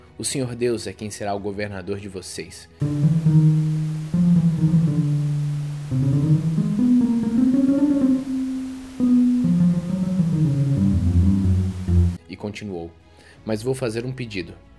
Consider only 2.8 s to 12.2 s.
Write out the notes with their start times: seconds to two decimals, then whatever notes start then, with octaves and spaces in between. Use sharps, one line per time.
2.82 D3
3.03 E3
3.26 D#3
4.14 F3
4.36 E3
4.58 D#3
4.68 F3
4.73 E3
4.87 D3
5.91 C3
6.02 C#3
6.13 D3
6.23 D#3
6.34 E3
6.57 G#3
6.79 B3
7.01 A#3
7.23 A#3
7.38 C4
7.54 C#4
7.68 C#4
7.78 D4
7.90 C#4
8.01 C4
9.00 B3
9.44 F3
9.60 F3
9.74 F3
9.90 F#3
10.03 F#3
10.19 E3
10.33 D#3
10.44 C#3
10.55 C#3
10.66 C#3
10.77 G2
10.93 E2
11.06 F2
11.22 G2
11.44 F#2
11.88 F2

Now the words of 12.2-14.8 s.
E continuou: Mas vou fazer um pedido.